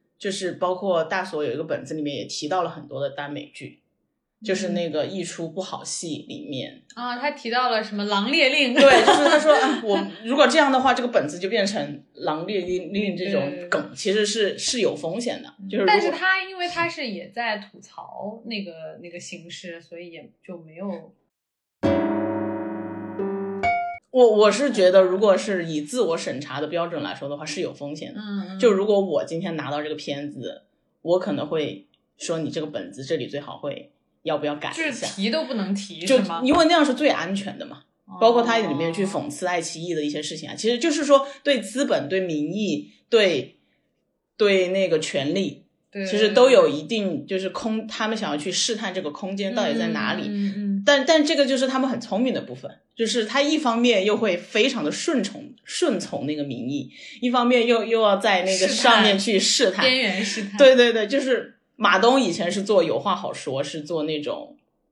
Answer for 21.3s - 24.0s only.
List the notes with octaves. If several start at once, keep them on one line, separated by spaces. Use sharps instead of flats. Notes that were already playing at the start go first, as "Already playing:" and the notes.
G#2 F#3 C#4 D4 E4 G4
G3
F5 C#7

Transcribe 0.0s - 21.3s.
就是包括大所有一个本子里面也提到了很多的耽美剧，就是那个一出不好戏里面，啊，他提到了什么《狼猎令》？对，就是他说，啊，我如果这样的话，这个本子就变成狼猎令令这种梗，其实是是有风险的，就是但是他因为他是也在吐槽那个那个形式，所以也就没有